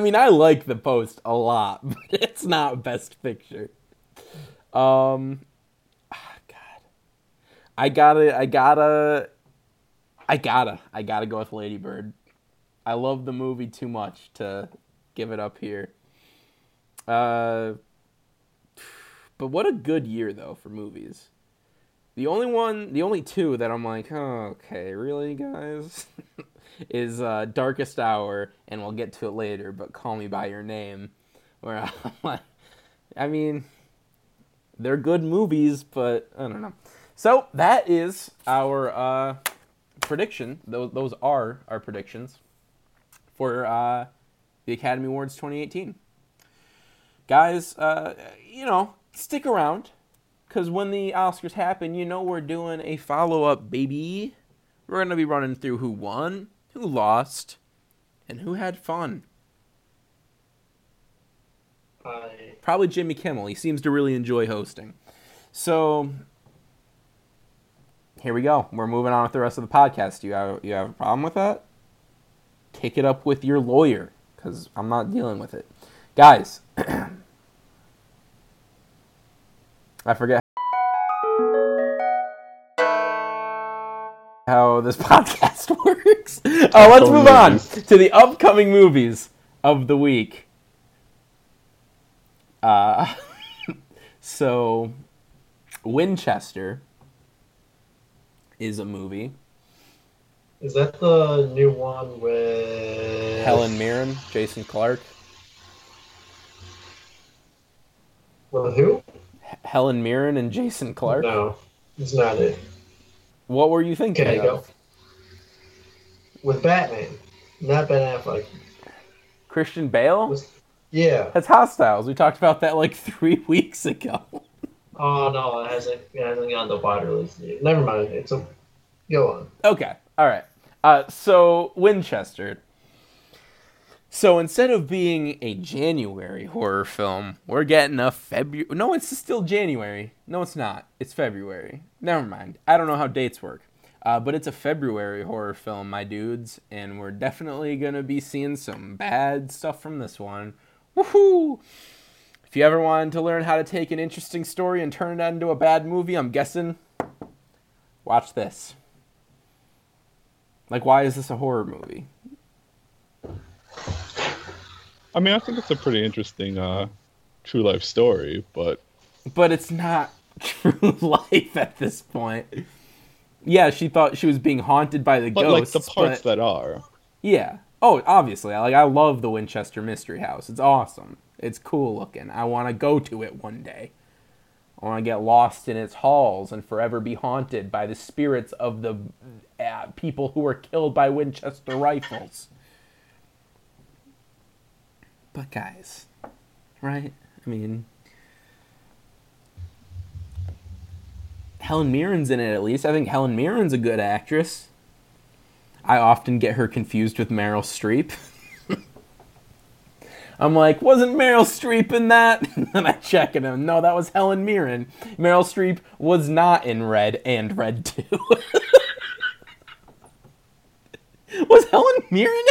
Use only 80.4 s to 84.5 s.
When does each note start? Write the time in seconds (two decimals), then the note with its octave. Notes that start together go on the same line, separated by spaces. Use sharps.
80.57 B5
80.73 F#5
80.94 G#5
81.09 D#6
81.23 A4
81.39 B3
81.54 C#5
81.78 D#5
82.00 F#5
82.78 D#3 A3 B4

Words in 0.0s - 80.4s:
mean, I like the post a lot, but it's not best picture. Um, ah, God, I gotta, I gotta, I gotta, I gotta go with Lady Bird. I love the movie too much to give it up here. Uh, but what a good year though for movies. The only one, the only two that I'm like, oh, okay, really, guys, is uh, Darkest Hour, and we'll get to it later. But Call Me by Your Name, where I'm like, I mean, they're good movies, but I don't know. So that is our uh, prediction. Those those are our predictions for uh, the Academy Awards 2018. Guys, uh, you know, stick around because when the Oscars happen, you know we're doing a follow up, baby. We're going to be running through who won, who lost, and who had fun. I, Probably Jimmy Kimmel. He seems to really enjoy hosting. So here we go. We're moving on with the rest of the podcast. You have you have a problem with that? Take it up with your lawyer because I'm not dealing with it, guys. I forget